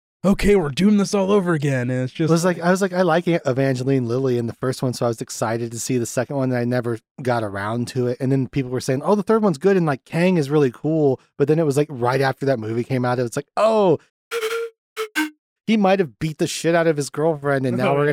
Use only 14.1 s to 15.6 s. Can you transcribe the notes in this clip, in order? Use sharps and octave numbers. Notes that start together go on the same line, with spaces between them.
A#4
A4
A#4
A4
D#4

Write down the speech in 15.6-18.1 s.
he might have beat the shit out of his girlfriend, and now Oh, we're gonna